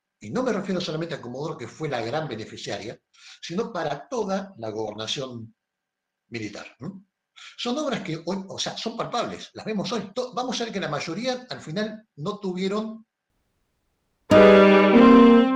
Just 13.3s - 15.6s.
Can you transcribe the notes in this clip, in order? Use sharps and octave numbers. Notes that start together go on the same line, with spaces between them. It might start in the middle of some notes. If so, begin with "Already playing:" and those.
G3 D#4 G#4 B4
A#3 C4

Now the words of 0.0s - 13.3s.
Y no me refiero solamente a Comodoro, que fue la gran beneficiaria, sino para toda la gobernación militar. Son obras que hoy, o sea, son palpables, las vemos hoy. Vamos a ver que la mayoría al final no tuvieron